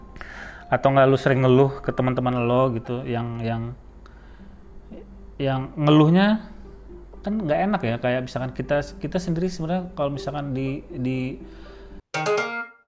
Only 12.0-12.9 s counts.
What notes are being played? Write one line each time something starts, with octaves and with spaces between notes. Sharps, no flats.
D#3
G#3
A#3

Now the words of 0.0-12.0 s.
atau nggak lu sering ngeluh ke teman-teman lo gitu yang yang yang ngeluhnya kan nggak enak ya kayak misalkan kita kita sendiri sebenarnya kalau misalkan di di